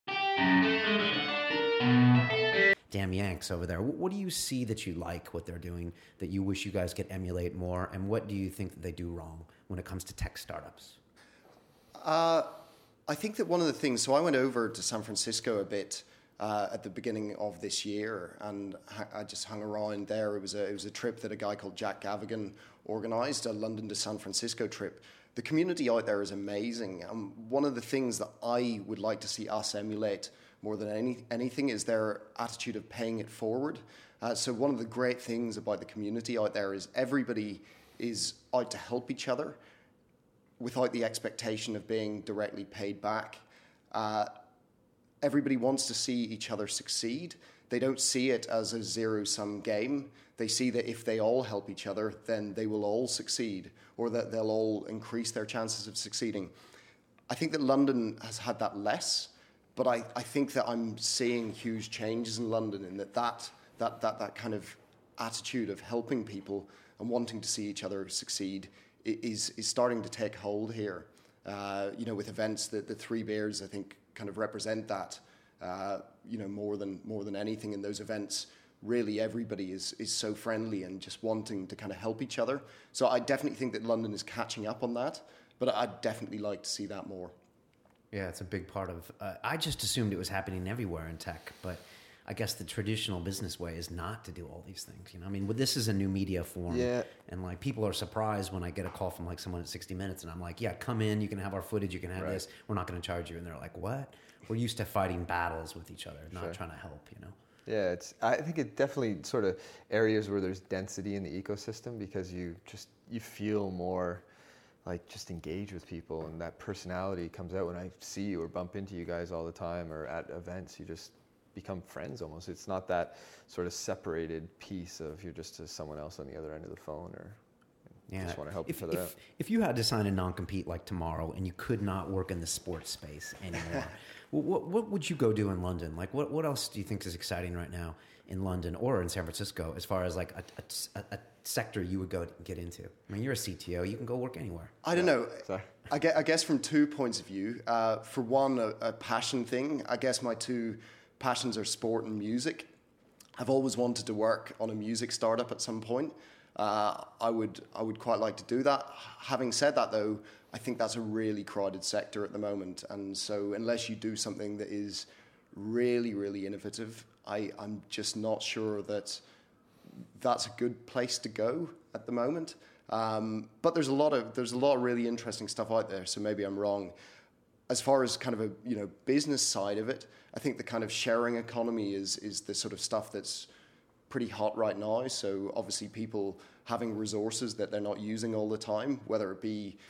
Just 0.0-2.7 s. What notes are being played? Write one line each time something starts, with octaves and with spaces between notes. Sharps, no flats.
G4
F#2
A3
G#3
D3
F#5
D4
A#4
B2
E5
A4
G3